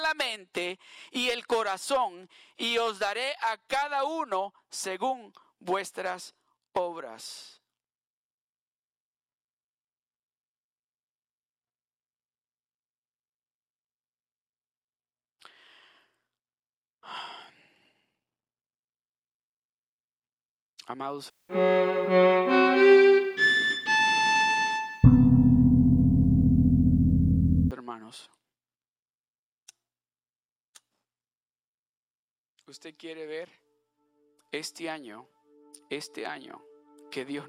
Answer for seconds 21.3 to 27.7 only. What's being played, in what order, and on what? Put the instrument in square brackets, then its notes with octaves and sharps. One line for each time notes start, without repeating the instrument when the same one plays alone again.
[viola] F#3 G#4
F#3
C4 F#4
G4
[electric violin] A6
A5
[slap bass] E1 G2 C3 B3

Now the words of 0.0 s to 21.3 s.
la mente y el corazón, y os daré a cada uno según vuestras obras. Amados